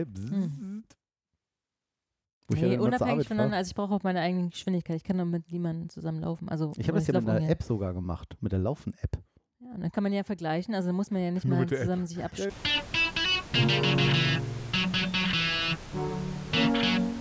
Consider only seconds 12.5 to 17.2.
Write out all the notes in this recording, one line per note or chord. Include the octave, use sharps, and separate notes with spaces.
D4
E4
E4
F#4
A#2 C#3 A#3
G3
F#3
F#3
E3
F#3
F#3
F#3
E3
D3 F#3
E3 A#3 C#4
F#3